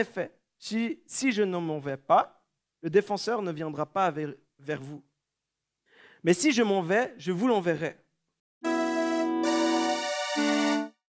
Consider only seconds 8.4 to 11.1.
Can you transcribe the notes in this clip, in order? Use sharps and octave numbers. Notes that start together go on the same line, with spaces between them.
F#2 B3 E4 E5
D5 F#5 A#5
A3 D4